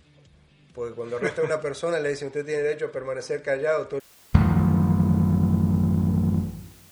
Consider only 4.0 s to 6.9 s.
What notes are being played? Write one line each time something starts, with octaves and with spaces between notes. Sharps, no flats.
A1 F#2 D#3 F3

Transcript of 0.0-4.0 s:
Porque cuando arresta a una persona le dicen usted tiene derecho a permanecer callado, todo